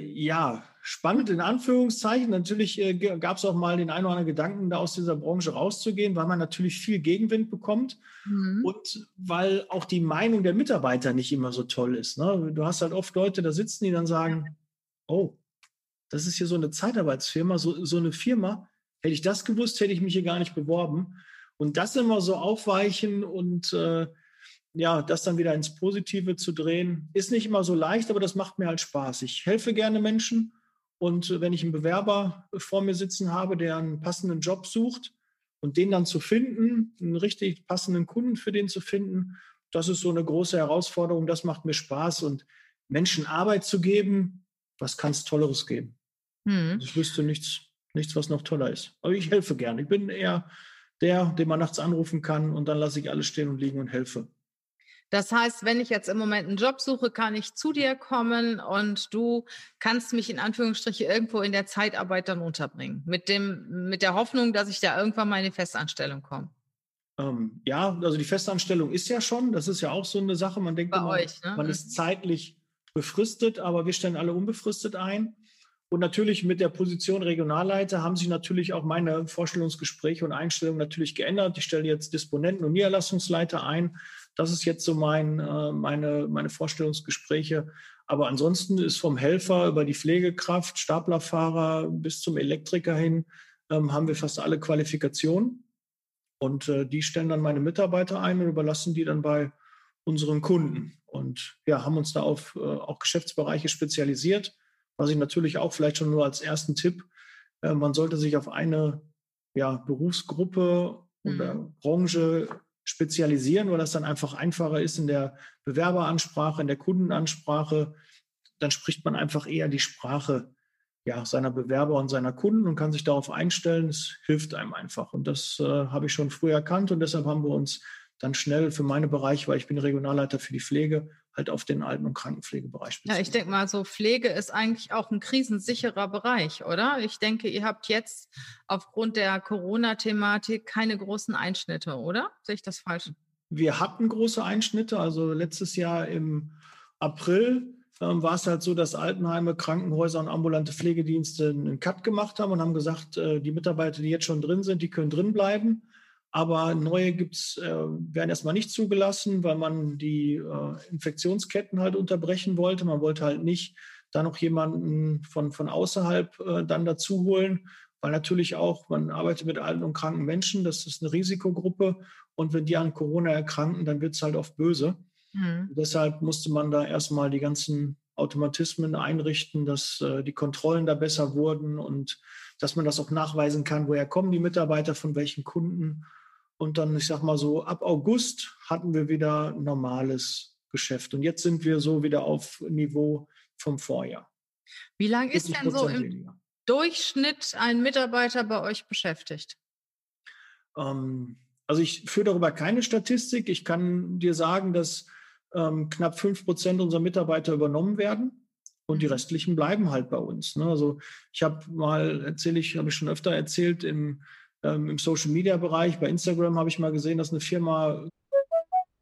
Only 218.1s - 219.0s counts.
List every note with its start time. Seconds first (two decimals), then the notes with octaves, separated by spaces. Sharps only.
218.33 C#5
218.52 E5
218.73 F#5